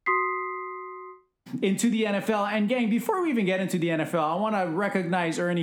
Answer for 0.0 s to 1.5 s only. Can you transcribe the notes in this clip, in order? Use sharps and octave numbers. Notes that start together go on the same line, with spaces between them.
F#4 C6 D#6 B6 C7